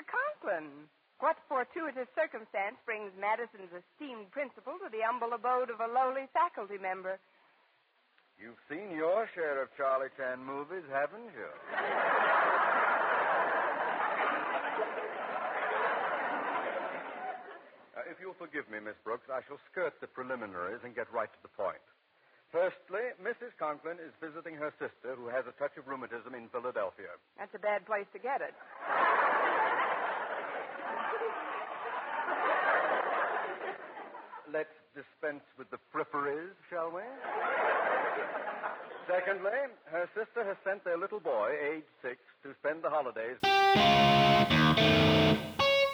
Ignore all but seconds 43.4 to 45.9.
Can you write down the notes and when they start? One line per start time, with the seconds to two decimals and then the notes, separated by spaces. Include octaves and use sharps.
43.44 G4
43.77 G#3 F4
44.51 D#2
44.77 D#3 A3
45.60 C#5